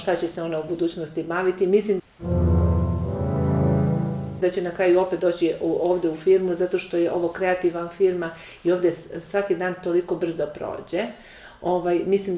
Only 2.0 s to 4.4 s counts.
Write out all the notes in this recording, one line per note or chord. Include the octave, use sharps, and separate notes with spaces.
G1 E2 B2 F3
F2 A2 C#3 E3 G3